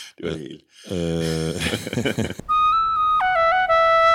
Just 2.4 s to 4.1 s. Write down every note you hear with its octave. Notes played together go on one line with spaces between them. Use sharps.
D#6
E6
D#6
F#5
E5
F#5
E5